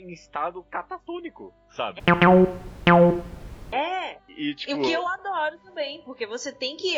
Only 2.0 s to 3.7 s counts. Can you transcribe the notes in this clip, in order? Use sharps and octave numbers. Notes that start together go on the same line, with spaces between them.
F3
F3
F#3
F3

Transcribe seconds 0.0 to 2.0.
em estado catatônico, sabe?